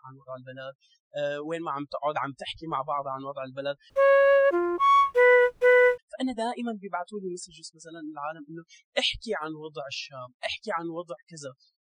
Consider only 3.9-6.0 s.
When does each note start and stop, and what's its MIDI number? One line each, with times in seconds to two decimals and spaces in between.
3.96 4.49 73
4.52 4.76 65
4.79 5.01 85
5.15 5.45 71
5.62 5.88 71